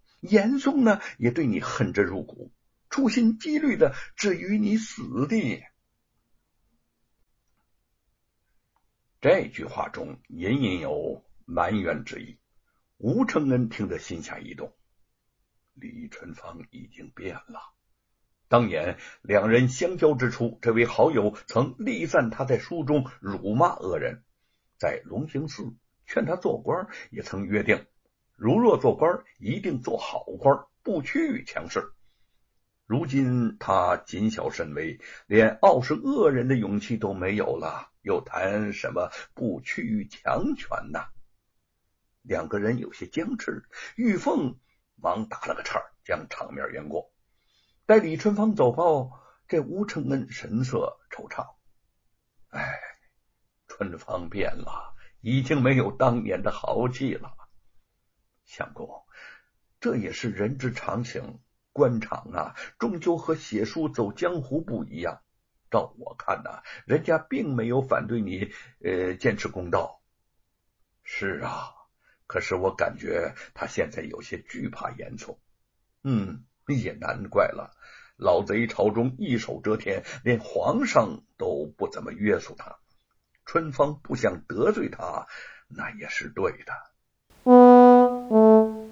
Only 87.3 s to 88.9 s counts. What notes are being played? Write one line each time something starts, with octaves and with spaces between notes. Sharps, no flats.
B3
A3